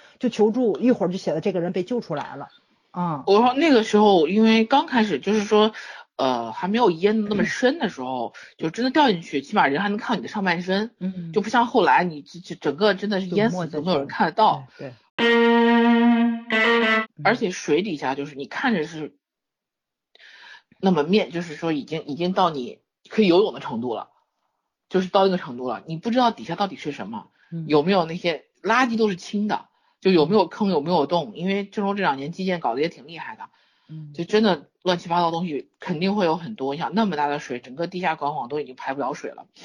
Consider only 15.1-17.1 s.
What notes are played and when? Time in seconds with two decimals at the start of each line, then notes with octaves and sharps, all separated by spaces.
15.20 A#3
16.52 A3
16.64 A#3
16.82 A3